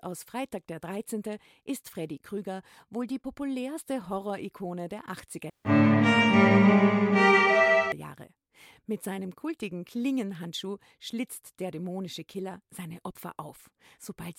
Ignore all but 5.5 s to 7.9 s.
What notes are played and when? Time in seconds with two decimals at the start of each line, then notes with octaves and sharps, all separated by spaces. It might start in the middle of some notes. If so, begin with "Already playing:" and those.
5.65 A2 D3
6.00 A#3 A#4
6.29 A2 G3
6.64 G3 G#3
7.13 G4 A#4
7.49 E5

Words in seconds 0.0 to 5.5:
aus Freitag der 13. ist Freddy Krüger wohl die populärste Horror-Ikone der 80er